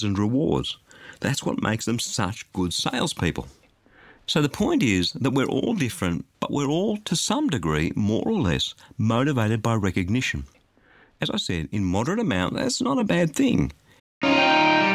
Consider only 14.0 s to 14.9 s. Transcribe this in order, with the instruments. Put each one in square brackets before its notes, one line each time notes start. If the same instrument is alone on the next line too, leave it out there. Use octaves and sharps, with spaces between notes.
[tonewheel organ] C#4 [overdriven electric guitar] D#4 F4
[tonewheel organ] G5
[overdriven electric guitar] G3